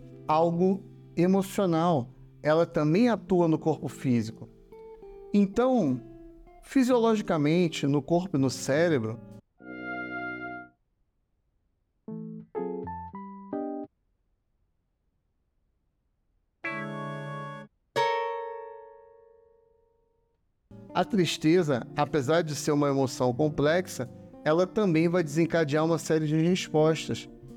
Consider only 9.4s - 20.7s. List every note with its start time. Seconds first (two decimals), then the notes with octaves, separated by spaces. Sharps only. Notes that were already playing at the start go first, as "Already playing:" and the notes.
9.61 B1 F5
12.08 E3 A3
12.55 F#3 C4 F4 G#4 A4
12.84 F2 A5
13.14 G3 B5
13.52 B3 D4 G4 D#5 G5
16.64 D3 G#3 D4 E4 C#5 C#6
17.96 A4 A#4 C#5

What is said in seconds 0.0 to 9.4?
algo emocional, ela também atua no corpo físico. Então, fisiologicamente, no corpo e no cérebro,